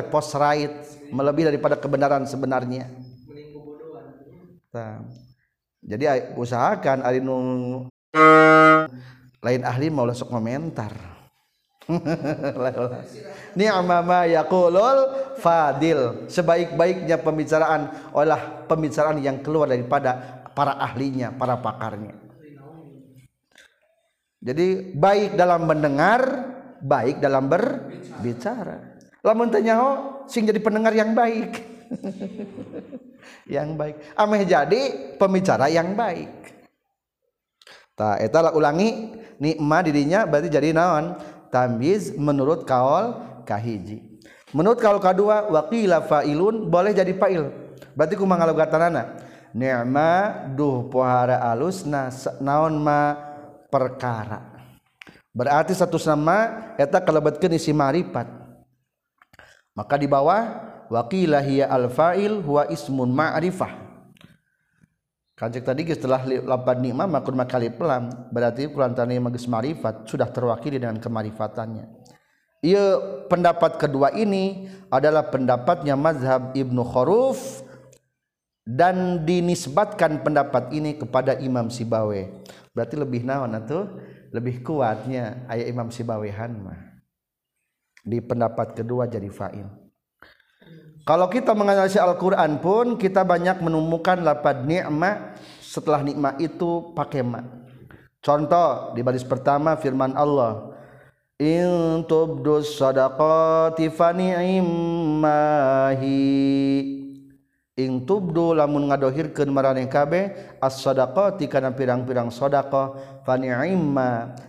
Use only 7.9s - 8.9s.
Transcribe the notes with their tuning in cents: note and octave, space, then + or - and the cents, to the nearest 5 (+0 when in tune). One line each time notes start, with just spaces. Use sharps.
D#3 +20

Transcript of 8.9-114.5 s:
lain ahli mau sok komentar ni'ma ma yaqulul fadil. Sebaik-baiknya pembicaraan olah pembicaraan yang keluar daripada para ahlinya para pakarnya. Jadi baik dalam mendengar baik dalam berbicara. Lamun tanya sing jadi pendengar yang baik. Yang baik. Ameh jadi pembicara yang baik. Tak eta ulangi nikma dirinya berarti jadi naon tamiz menurut kaol kahiji. Menurut kaol kedua wakila fa'ilun boleh jadi fa'il. Berarti kumang anak ni'ma duh pohara alusna naon ma perkara. Berarti satu nama eta kalebetkeun isi marifat. Maka di bawah wakila hiya al fa'il huwa ismun ma'rifah. Kajek tadi setelah lapan nikmah makun makali pelam berarti kulantani magis marifat sudah terwakili dengan kemarifatannya. Ia pendapat kedua ini adalah pendapatnya mazhab Ibnu Khuruf dan dinisbatkan pendapat ini kepada Imam Sibawe. Berarti lebih naon atuh? Lebih kuatnya ayat Imam Sibawehan mah di pendapat kedua jadi fa'il kalau kita menganalisis Al-Quran pun kita banyak menemukan lapad ni'ma setelah nikmat itu pakai ma. Contoh di baris pertama firman Allah in tubdus sadaqati fani'immahi ing tubdu lamun ngadohirkeun maraneh kabeh as-sadaqati kana pirang-pirang sedekah fani'imma